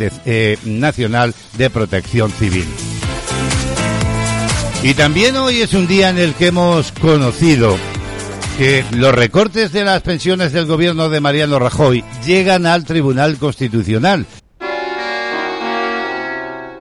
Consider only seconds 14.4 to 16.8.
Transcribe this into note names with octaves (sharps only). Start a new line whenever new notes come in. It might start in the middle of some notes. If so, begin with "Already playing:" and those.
G3 C#4 F4 F#4 G#5
A#3
D#3 C#4 E4
A#3 C#4 G5
C3